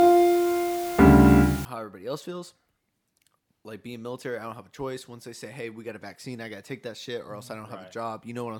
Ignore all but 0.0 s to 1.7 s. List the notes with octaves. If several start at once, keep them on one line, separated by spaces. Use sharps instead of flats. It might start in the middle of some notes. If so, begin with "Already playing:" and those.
Already playing: F4
D2 C#3 G3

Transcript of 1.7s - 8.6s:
how everybody else feels. Like being military, I don't have a choice. Once they say, "Hey, we got a vaccine," I got to take that shit, or else I don't have a job. You know what I'm